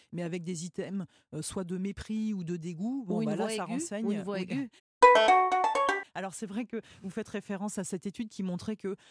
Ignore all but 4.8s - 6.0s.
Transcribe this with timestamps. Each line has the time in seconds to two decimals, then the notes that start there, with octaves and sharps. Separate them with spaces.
5.02 B4
5.15 A3
5.28 F#4
5.52 F#4
5.64 A5
5.75 C#5
5.89 G4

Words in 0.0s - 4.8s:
mais avec des items euh, soit de mépris ou de dégoût, bon, ou bah là, ça renseigne. ou une voix aiguë.